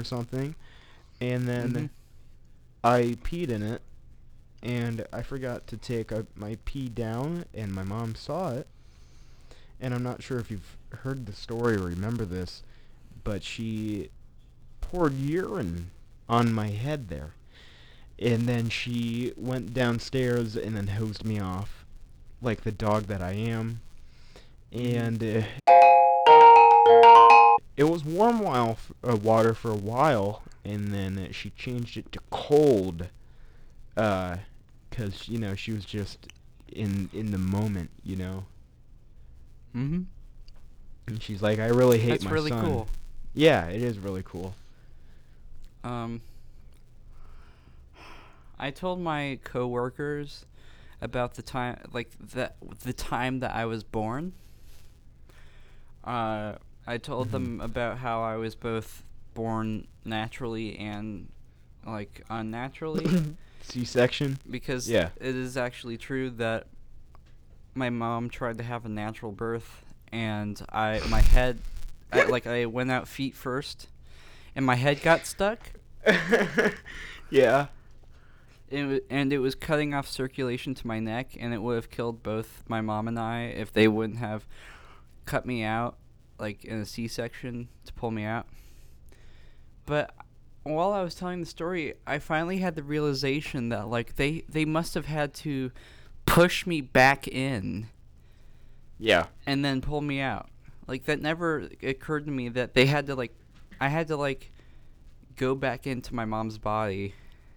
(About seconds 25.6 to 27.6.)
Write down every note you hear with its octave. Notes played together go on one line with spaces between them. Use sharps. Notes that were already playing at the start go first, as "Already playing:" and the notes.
C5 F5 G#5
G#5
A#4 D#5 G5 A#5
A#5
G#5
G#5
A#4 F5
A#5
C6
G#5